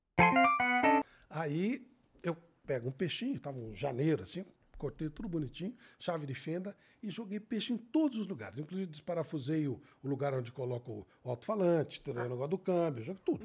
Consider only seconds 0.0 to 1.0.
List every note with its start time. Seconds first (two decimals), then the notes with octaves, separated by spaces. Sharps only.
0.19 F3 A4 G#5 C6
0.32 C4 F5
0.44 D6
0.60 B3 F#5
0.83 C#4 D4 A4 D#5 A5